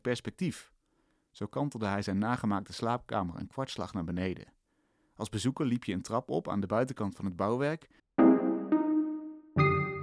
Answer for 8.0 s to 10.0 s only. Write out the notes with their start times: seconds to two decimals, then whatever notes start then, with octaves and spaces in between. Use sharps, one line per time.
8.18 G3 G#3 A#3 C4 E4 G#4
8.72 D#4
9.56 F#2 D3 G4 D#6 C7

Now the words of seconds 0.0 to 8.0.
perspectief. Zo kantelde hij zijn nagemaakte slaapkamer een kwartslag naar beneden. Als bezoeker liep je een trap op aan de buitenkant van het bouwwerk